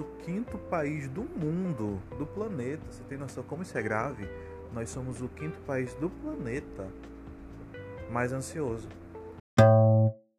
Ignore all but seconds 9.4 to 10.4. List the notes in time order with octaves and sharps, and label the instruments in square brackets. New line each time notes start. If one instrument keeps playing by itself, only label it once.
[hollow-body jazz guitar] A2